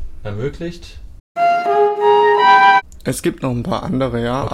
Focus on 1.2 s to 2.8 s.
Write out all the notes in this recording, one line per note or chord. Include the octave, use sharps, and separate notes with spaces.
F5
G#4
G#4 A#5
G5 B5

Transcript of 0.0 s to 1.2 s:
ermöglicht.